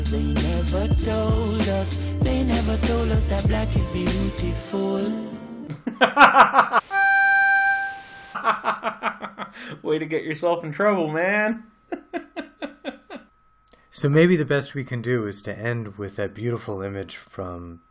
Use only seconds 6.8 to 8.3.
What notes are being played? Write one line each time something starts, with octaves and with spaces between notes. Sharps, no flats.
G5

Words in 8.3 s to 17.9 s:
Way to get yourself in trouble, man. So maybe the best we can do is to end with that beautiful image from